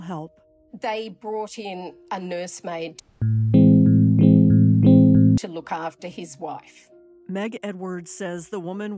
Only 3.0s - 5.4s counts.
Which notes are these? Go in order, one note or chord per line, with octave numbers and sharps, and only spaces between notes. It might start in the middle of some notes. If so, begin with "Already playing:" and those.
A2
E3 G#3 C4
A2
E3 G#3 C4
A2
E3 G#3 C4
A2